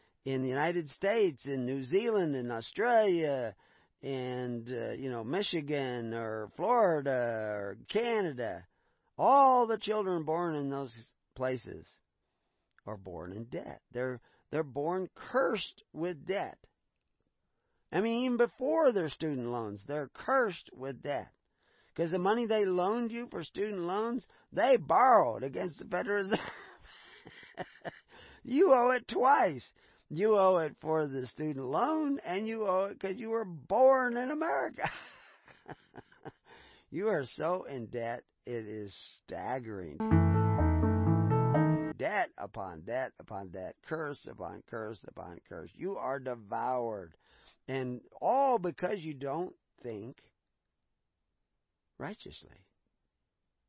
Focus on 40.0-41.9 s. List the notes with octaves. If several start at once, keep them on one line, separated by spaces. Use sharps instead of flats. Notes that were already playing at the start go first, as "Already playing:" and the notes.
Already playing: A3
F#2 E3
G#2 A4
E2 D#4
F#2 A3
G#2 E3
B2 A4
D#3 D#4